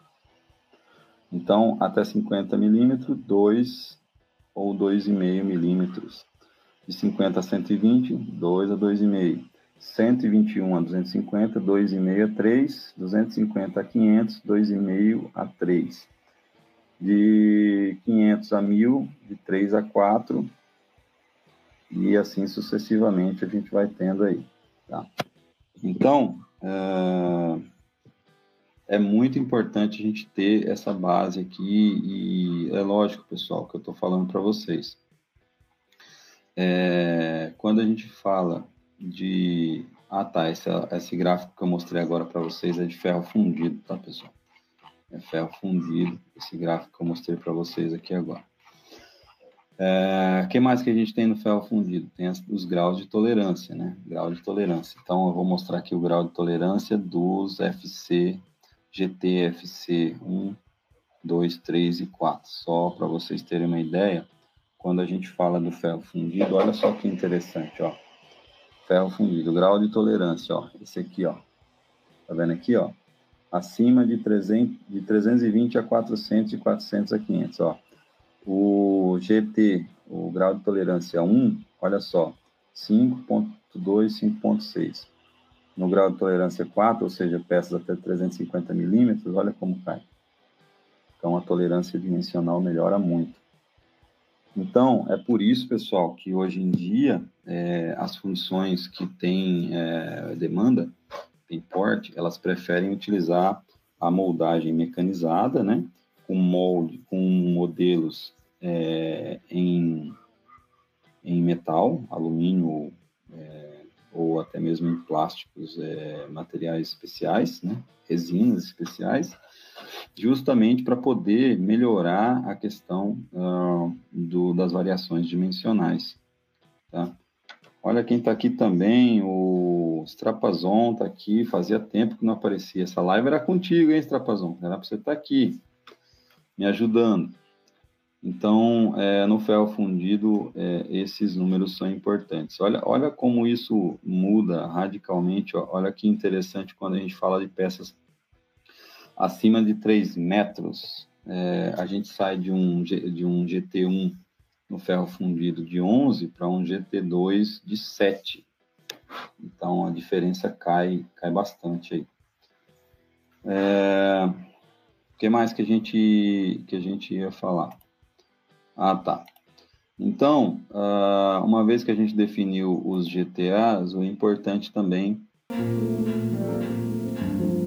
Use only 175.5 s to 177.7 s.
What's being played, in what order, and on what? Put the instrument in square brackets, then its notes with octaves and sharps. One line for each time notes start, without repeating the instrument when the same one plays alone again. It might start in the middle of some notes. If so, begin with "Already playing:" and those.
Already playing: [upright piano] A#3 [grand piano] C4
[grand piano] A#2
A3
A3
A#2
[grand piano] F3 [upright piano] G3
[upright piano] A3
[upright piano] A#3 [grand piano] C4
[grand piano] A#2
A3
C4
G2
F3